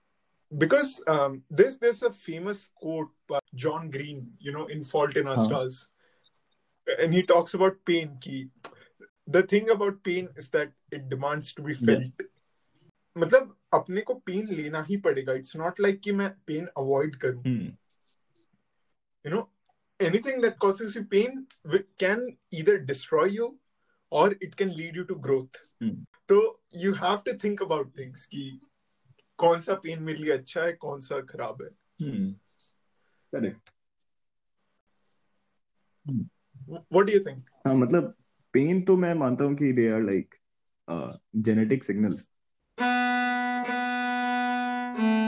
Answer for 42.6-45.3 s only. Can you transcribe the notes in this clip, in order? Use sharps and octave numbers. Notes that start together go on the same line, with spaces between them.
B3
B3
A3